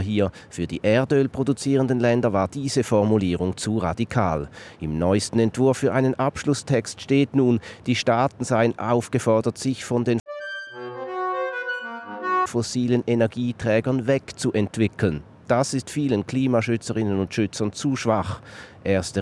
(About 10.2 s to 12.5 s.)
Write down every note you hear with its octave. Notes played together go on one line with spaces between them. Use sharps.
D5
G6
B2
C4
F#4
C5
B4
F#6
A#3
G#2
F#4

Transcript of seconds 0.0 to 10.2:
hier. Für die Erdöl produzierenden Länder war diese Formulierung zu radikal. Im neuesten Entwurf für einen Abschlusstext steht nun, die Staaten seien aufgefordert, sich von den